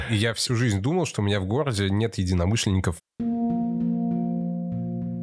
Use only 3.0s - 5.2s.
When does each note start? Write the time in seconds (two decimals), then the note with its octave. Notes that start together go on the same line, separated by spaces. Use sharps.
3.20 A#3
3.50 F3
3.80 A#3
4.11 F3
4.41 A#3
4.72 A#2
5.02 F3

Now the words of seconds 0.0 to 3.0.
и я всю жизнь думал, что у меня в городе нет единомышленников